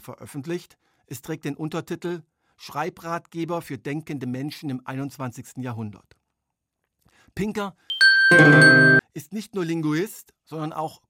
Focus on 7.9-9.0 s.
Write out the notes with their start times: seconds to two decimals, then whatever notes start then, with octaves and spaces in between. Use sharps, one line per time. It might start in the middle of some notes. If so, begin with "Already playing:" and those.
Already playing: G7
8.01 G6
8.31 F3 G6
8.39 D#3
8.45 D3
8.52 C3 D#3
8.62 G6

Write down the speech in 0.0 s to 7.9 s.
veröffentlicht. Es trägt den Untertitel Schreibratgeber für denkende Menschen im 21. Jahrhundert. Pinker